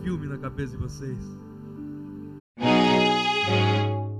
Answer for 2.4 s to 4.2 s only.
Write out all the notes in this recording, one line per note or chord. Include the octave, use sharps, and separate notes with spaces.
B2 F#3 D#4 G#4
G#2 F#3 C#4